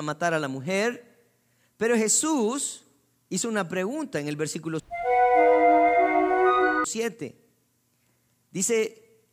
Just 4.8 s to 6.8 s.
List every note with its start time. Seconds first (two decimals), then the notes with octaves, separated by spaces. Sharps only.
4.92 F5
5.03 B4 F#5
5.35 D#4 F5
5.66 D#4
5.97 F#4
6.29 B4 F#5
6.45 D#6
6.60 D#4 F#6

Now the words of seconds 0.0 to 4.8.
a matar a la mujer, pero Jesús hizo una pregunta en el versículo